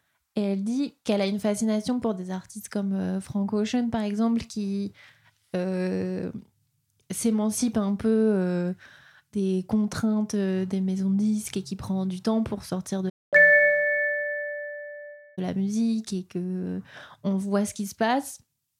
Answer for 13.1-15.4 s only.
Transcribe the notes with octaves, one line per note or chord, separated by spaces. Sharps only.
D5 A6 C#7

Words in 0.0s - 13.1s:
Et elle dit qu'elle a une fascination pour des artistes comme Frank Ocean, par exemple, qui s'émancipe un peu euh, des contraintes euh, des maisons de disques et qui prend du temps pour sortir de